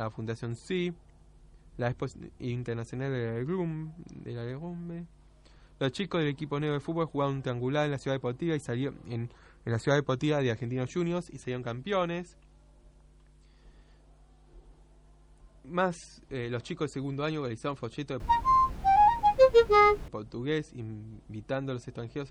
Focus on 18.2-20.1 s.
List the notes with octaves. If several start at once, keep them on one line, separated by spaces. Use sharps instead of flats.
A#5
C6
G5
G#5
A#5
G#5
C5
A#4
G#4